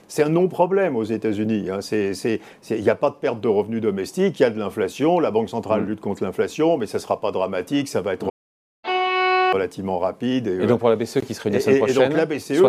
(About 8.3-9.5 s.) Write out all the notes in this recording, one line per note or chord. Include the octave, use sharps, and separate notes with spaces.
F#4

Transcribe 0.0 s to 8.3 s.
un non-problème aux États-Unis. Hein. Il n'y a pas de perte de revenus domestiques, il y a de l'inflation. La Banque centrale mm. lutte contre l'inflation, mais ça ne sera pas dramatique, ça va être mm.